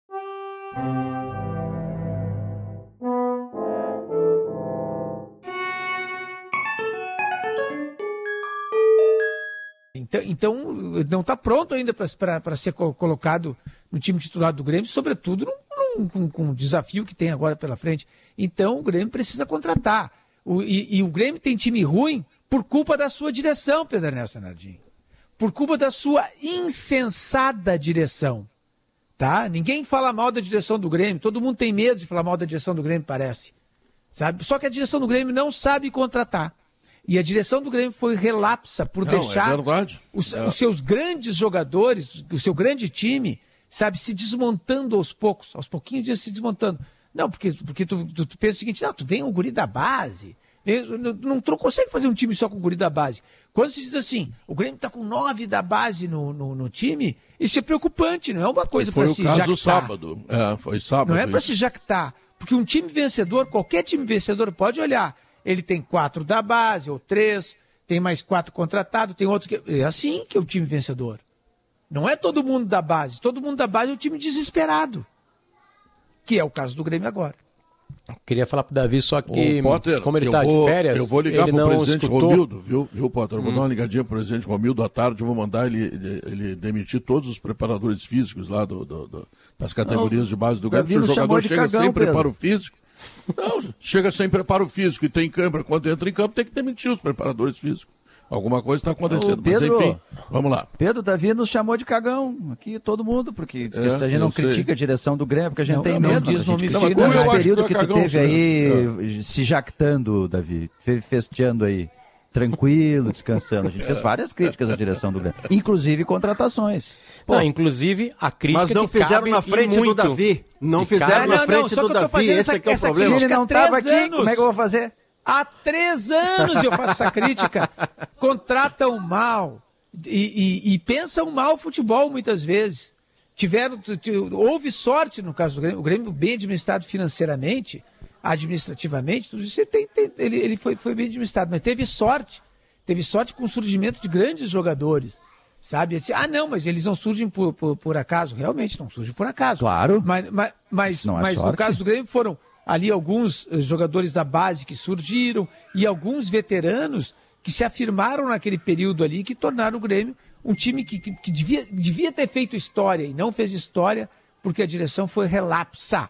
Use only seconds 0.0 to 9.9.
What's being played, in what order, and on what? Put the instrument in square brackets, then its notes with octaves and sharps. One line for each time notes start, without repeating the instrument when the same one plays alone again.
[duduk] G4
[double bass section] C3 C4
G#1 C3 E3
[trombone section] B3
G#1 A2 G#3 C4 D#4 F4
F#2 E3 D4 A4
D2 G#2 C3 E3 C4
[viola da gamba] F#4
[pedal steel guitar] C#6
A5
A4
F#4
G#5
F#5
A4
C#5
D4
[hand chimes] G#4
G#6
D6
A4
D#5
G#6